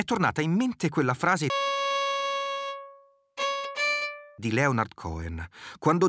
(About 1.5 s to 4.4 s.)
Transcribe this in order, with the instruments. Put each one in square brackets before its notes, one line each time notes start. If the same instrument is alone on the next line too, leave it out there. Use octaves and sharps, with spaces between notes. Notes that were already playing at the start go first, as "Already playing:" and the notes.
Already playing: [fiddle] C#5
C#5
D5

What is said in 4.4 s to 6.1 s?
di Leonard Cohen, quando